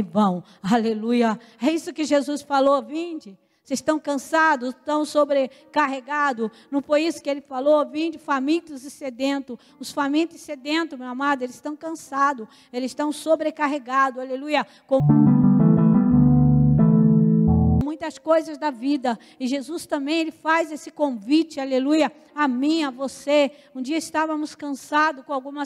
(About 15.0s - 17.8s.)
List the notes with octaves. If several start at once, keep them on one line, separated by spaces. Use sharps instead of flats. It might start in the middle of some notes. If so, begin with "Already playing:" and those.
Already playing: D3
A3 D4
G3 B3
G3 B3
E3 A3
E3 A3
G3 B3
D2 D3
E3 A3
E2 B2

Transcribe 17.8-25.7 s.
muitas coisas da vida. E Jesus também, ele faz esse convite, aleluia, a mim, a você. Um dia estávamos cansados com alguma